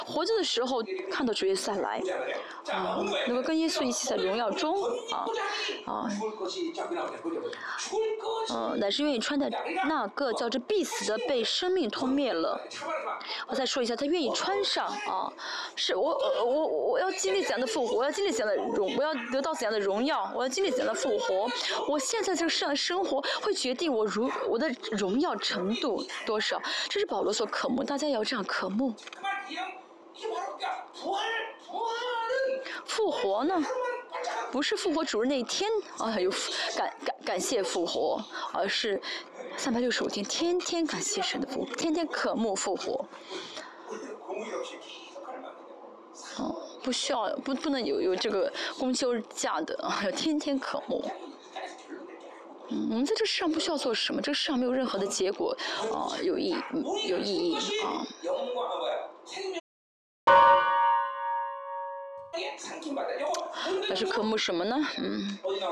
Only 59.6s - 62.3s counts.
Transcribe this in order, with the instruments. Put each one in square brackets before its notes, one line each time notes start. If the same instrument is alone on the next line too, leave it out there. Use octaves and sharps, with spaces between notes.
[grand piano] C#5 A#5 C6 D6 F#6